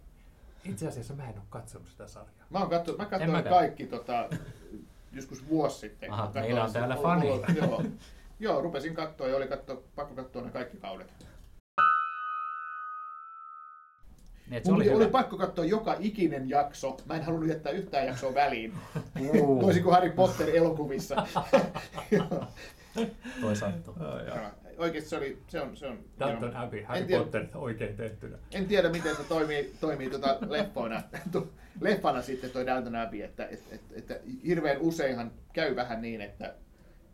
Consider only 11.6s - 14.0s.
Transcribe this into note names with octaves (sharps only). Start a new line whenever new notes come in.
D#6 E6 F#6